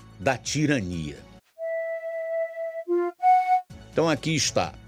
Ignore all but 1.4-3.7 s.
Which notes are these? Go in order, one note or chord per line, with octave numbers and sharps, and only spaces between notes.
E5
F4
F#5